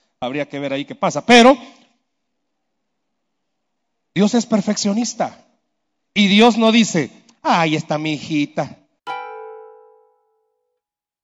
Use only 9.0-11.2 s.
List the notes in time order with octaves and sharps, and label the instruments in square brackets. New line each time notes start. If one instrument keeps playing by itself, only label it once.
[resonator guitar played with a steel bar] A4 B4 G5 [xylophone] G#5 B5 F6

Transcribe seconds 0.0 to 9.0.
Habría que ver ahí qué pasa. Pero Dios es perfeccionista. Y Dios no dice, ay, está mi hijita,